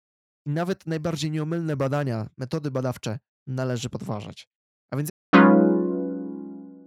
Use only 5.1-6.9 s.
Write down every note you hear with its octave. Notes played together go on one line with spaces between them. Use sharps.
F#3 G#3 C#4 D#4 F4 B4